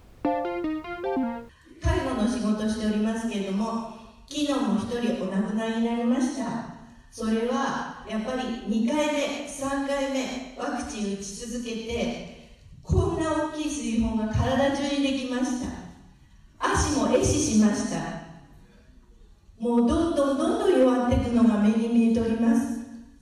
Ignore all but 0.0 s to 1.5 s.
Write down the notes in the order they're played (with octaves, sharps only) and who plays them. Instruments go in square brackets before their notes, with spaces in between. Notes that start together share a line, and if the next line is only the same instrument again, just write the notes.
[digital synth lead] D4 [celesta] C5 F5 A5
[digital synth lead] F4
D#4
F4
[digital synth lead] G4 [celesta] C5 F5 A5
[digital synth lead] C4
A#3